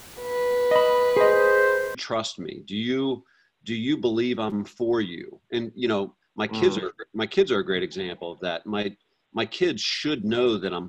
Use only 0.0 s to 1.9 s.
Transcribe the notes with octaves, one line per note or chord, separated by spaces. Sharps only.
B4
D#5 B5
G#4 C5 D#5